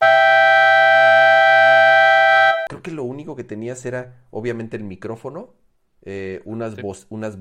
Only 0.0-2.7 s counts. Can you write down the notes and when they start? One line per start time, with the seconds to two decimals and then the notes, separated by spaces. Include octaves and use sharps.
0.02 E5 G5